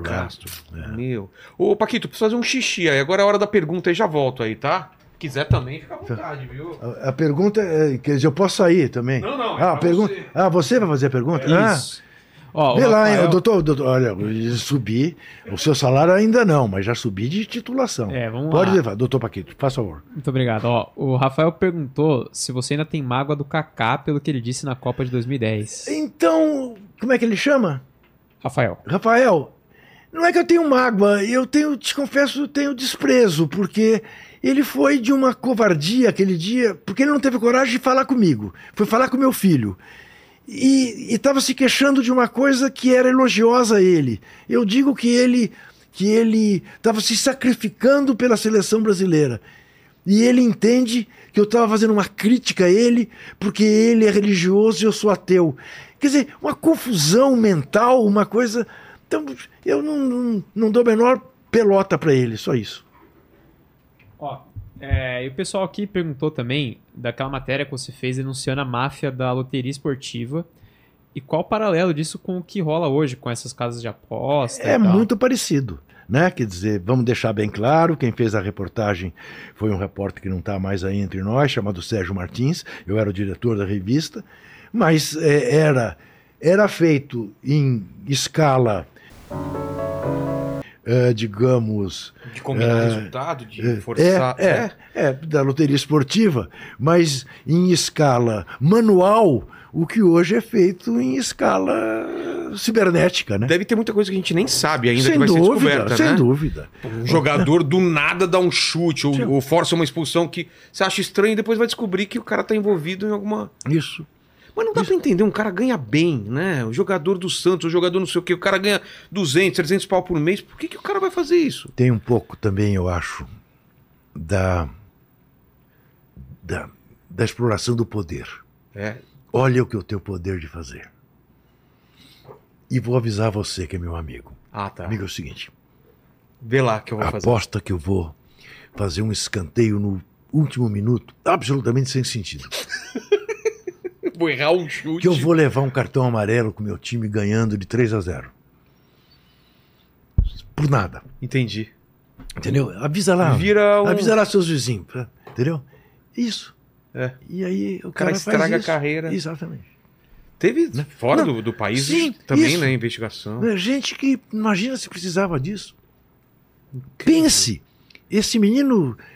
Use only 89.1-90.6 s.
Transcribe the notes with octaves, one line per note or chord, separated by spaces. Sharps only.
F#1 F#2 D3
A4 C#5
C#5 E5
C#2 C#3 E3 B4 D5
C#5 E5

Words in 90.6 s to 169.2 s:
eh, digamos, De combinar É, resultado, de forçar. é, é, é, da loteria esportiva, mas em escala manual, o que hoje é feito em escala cibernética, né? Deve ter muita coisa que a gente nem sabe ainda sem que vai ser dúvida, descoberta, sem né? dúvida. Um jogador do nada dá um chute ou, ou força uma expulsão que você acha estranho e depois vai descobrir que o cara tá envolvido em alguma. Isso. Mas não dá pra entender, um cara ganha bem, né? O jogador do Santos, o jogador não sei o quê, o cara ganha 200, 300 pau por mês. Por que, que o cara vai fazer isso? Tem um pouco também, eu acho, da, da, da exploração do poder. É, Olha o que eu tenho poder de fazer. E vou avisar você que é meu amigo. Ah, tá. Amigo, é o seguinte: Vê lá que eu vou fazer. aposta que eu vou fazer um escanteio no último minuto, absolutamente sem sentido. Vou errar um chute. Que eu vou levar um cartão amarelo com o meu time ganhando de 3 a 0. Por nada. Entendi. Entendeu? Avisa lá. Vira um... Avisa lá seus vizinhos. pra- Entendeu? Isso. É. E aí o O cara cara, estraga faz a carreira. Exatamente. Teve fora Não. do, do país Sim, também, isso. né? Investigação. É Gente que imagina se precisava disso. Pense, esse menino